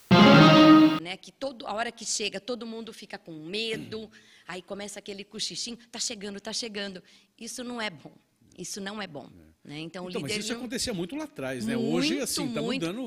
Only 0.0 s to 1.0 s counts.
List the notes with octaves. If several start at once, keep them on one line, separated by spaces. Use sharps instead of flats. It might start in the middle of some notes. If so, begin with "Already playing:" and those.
F3
G#3
C#4
D#3
D#4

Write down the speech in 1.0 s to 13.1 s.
né, que todo, a hora que chega todo mundo fica com medo, aí começa aquele cochichinho, tá chegando, tá chegando. Isso não é bom. Isso não é bom. Né? Então, Então, mas isso não- acontecia muito lá atrás, né? Muito, hoje, assim, está mudando.